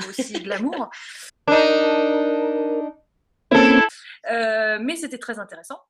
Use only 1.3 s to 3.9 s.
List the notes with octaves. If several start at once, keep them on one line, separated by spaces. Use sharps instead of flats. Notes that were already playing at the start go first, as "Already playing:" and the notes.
D4 D#4 A#4
A#3 C4 C#4 E4 A4